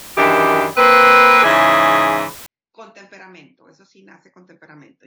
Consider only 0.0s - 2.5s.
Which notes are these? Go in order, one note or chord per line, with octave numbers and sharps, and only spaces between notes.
F#2 D#3 E3 D4 G4
A#3 C4 B4
G#2 C#3 E3 E4 G#4